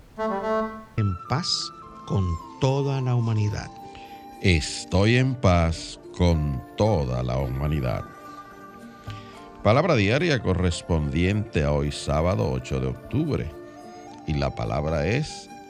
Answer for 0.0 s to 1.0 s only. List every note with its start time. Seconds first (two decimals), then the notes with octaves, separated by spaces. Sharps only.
0.18 A3
0.30 G3
0.41 A3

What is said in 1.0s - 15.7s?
en paz con toda la humanidad. Estoy en paz con toda la humanidad. Palabra diaria correspondiente a hoy sábado 8 de octubre. Y la palabra es